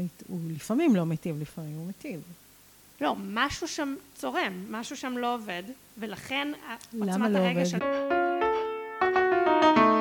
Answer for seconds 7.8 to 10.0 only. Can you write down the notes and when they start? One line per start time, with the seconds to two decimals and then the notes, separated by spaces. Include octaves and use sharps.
7.81 C#4
8.10 F4
8.41 A4
9.01 F#4
9.16 F#4
9.32 F4
9.46 D#4
9.62 D#4
9.76 A3